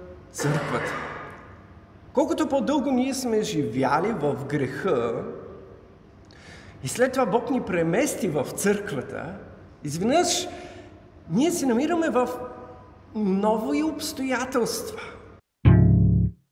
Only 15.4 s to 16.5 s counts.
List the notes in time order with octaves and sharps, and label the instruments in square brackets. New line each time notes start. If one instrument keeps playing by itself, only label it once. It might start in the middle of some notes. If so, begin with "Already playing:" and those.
[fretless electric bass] C#2 G#2 C3 F3